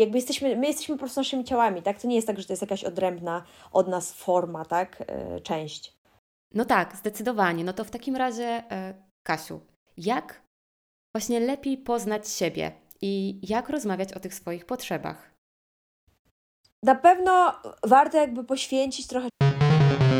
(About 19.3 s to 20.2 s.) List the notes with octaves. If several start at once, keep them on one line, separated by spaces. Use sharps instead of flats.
C#3
D3
D#3
C#3
C3